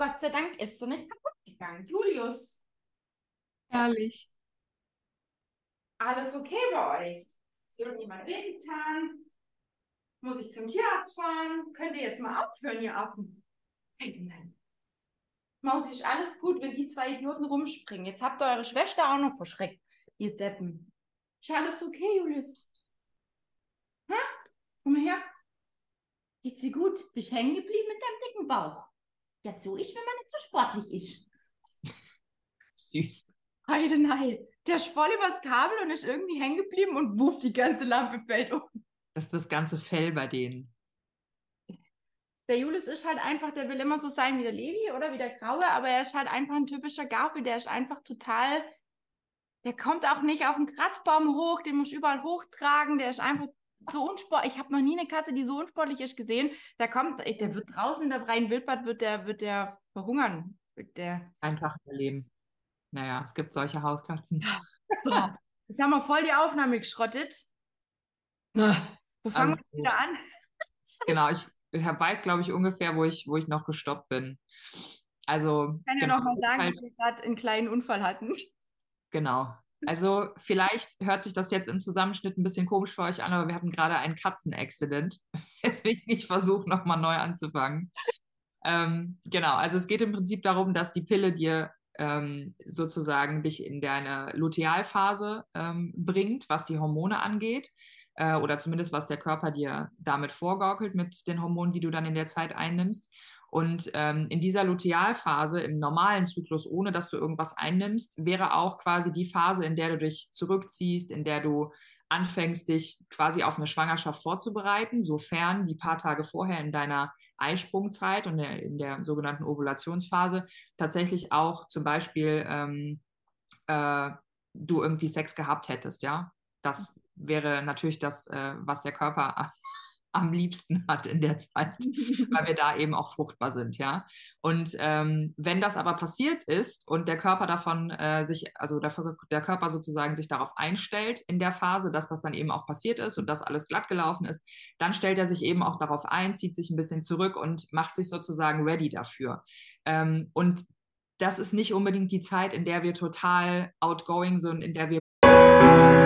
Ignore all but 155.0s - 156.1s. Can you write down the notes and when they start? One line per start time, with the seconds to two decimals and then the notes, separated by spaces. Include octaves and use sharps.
155.23 E2 B4 C#5
155.60 C3 E3